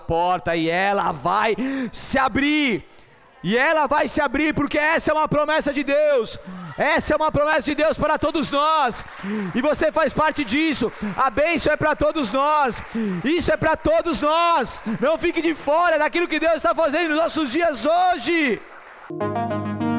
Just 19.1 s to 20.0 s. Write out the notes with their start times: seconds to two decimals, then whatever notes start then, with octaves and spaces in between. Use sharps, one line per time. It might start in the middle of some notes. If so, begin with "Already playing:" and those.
Already playing: D#3 F4
19.20 G#2 G#3
19.35 A#3
19.50 G#2 G#3
19.65 G#3
19.80 D#3 A#3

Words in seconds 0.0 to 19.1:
porta e ela vai se abrir. E ela vai se abrir porque essa é uma promessa de Deus. Essa é uma promessa de Deus para todos nós. E você faz parte disso. A bênção é para todos nós. Isso é para todos nós. Não fique de fora daquilo que Deus está fazendo nos nossos dias hoje.